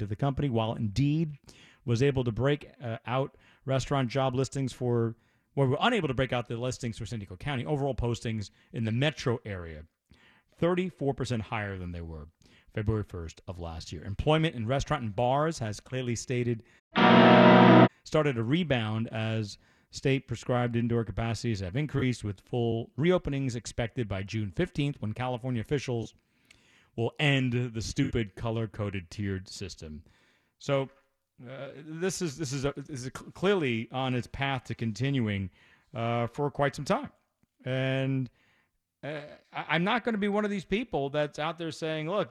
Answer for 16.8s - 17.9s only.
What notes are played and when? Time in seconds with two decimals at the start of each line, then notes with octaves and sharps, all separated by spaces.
16.97 B2 F#3 A#3 E4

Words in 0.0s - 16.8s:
to the company, while Indeed was able to break uh, out restaurant job listings for where we're unable to break out the listings for San Diego County, overall postings in the metro area 34% higher than they were February 1st of last year. Employment in restaurant and bars has clearly stated